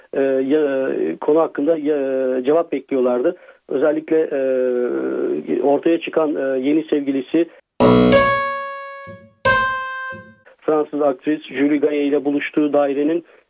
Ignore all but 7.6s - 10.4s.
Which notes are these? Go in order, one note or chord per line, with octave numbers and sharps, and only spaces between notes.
B1
C#5
C5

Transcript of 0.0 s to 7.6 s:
e, konu hakkında cevap bekliyorlardı. Özellikle e, ortaya çıkan e, yeni sevgilisi